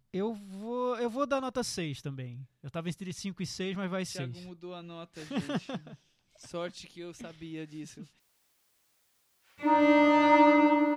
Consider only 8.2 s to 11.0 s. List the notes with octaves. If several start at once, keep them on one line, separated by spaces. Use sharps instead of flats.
D4 D#4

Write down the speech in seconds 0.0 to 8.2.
Eu vou, eu vou dar nota 6 também. Eu tava entre 5 e 6, mas vai 6. O Thiago mudou a nota, gente. Sorte que eu sabia disso.